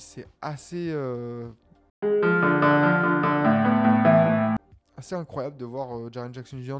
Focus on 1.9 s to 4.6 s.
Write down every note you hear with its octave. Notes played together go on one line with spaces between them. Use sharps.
G#3
F3
D3
D3
F3
D3
D3
A2
B3
A2
E3
A2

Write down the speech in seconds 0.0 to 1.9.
C'est assez, euh,